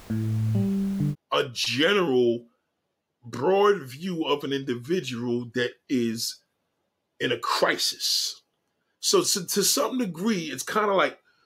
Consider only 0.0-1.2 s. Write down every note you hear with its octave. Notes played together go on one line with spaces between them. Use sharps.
A2
G3
D3